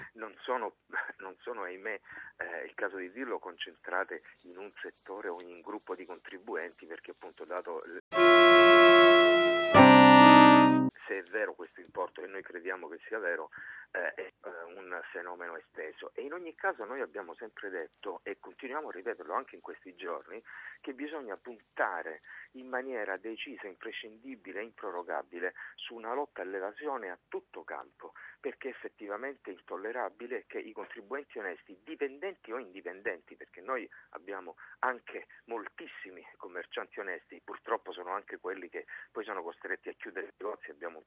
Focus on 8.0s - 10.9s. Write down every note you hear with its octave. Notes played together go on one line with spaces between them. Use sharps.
F4 C#5 E5
C3 G3 D4 D5 A#5
D#4